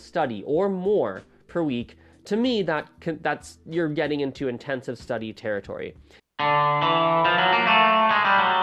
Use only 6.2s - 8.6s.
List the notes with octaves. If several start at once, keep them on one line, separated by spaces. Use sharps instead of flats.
D3
E3
F3
F#3
A#3
A3
G#3
G3
F#3